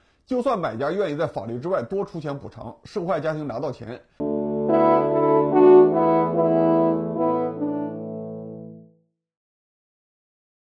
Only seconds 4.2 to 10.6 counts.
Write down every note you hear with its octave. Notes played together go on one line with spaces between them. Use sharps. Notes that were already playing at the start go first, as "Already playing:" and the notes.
Already playing: D2 D3 A3
B3 E4
E4 A4
E2 E3 A3 D4 F#4
B3 E4
B3 E4
A2 E3 A3 B3 E4
D4